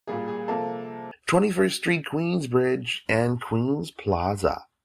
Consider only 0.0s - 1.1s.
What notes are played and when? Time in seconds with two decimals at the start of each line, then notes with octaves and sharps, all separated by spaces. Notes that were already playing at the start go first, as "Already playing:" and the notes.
0.07 A#2 G3 A#3 G#4
0.28 G#4
0.48 C3 F3 A#3 A4